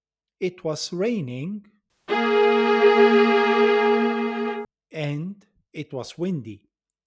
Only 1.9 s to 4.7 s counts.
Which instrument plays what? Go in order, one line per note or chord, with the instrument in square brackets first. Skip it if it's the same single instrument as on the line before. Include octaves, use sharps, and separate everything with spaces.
[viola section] A#3 G#4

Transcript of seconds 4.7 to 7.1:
and it was windy.